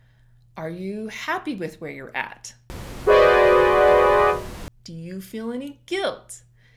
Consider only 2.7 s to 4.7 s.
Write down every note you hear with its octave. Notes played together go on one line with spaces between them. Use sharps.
F#4 G#4 B4 C5 D5 D#5